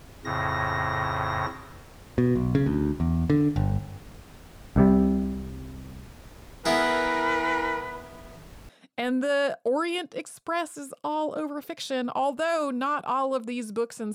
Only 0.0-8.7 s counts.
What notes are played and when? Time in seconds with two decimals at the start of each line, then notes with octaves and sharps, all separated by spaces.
0.25 F2 A2 C#3 A#6
2.18 B2
2.35 B1
2.55 C#3
2.66 D2
3.00 E2
3.30 D3
3.56 G1
4.76 C2 C3 G3
6.66 E3 B3 E4 G#4 A#4 B4